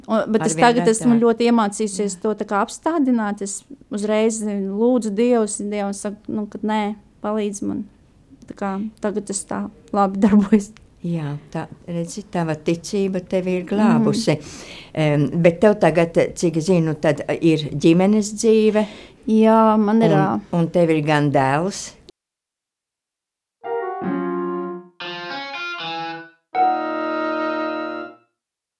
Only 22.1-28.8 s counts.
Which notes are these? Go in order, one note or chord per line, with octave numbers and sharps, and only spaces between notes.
G4 A#4 F5 G5
F#4
F3 F#3 C#4 F4
F3
C#4
F4
E3
A#2 D#4 A#4 F5 F#5 E6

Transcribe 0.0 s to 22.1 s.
Un, bet Ar es tagad retāk. esmu ļoti iemācījusies to apstādināt. Es uzreiz lūdzu Dievs, Dievs saka, nu, ka nē, palīdz man. Tā kā, tagad tas tā labi darbojas. Jā, tā redzi, tava ticība tevi ir glābusi. Mm. Um, bet tev tagad, cik zinu, tad ir ģimenes dzīve. Jā, man ir. Un, un tev ir gan dēls.